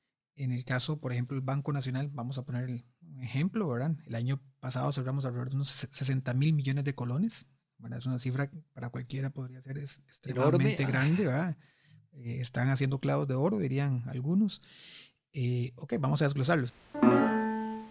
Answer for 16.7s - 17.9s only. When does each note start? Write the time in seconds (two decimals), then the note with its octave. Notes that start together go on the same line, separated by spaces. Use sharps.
16.94 D4
17.03 B2
17.11 C#4
17.19 A3